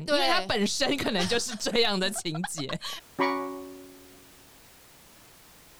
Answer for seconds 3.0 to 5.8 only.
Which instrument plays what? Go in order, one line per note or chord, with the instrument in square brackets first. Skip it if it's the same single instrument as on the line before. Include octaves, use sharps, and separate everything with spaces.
[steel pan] C#4 F#4 A#5 B5 C#6 D6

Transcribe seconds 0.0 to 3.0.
因为她本身可能就是这样的情节。